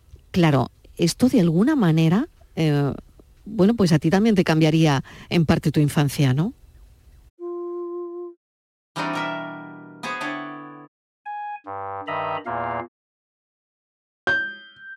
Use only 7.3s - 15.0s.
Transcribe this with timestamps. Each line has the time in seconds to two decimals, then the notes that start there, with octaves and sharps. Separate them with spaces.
7.39 F4
8.96 E3 G3 C4 D4 D#4 F#4
9.13 B2 A#4 E5
10.03 B3 F#4 G#4 C5 C#5
10.21 D3 E4 A4 C#5 F#5 G5
11.26 G#5
11.66 G2
12.07 G2 D#3 D#5 E5 A#5 B5
12.46 E2 A#2 A#3 F5
14.27 G6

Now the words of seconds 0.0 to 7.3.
claro, esto de alguna manera, eh, bueno, pues a ti también te cambiaría en parte tu infancia, ¿no?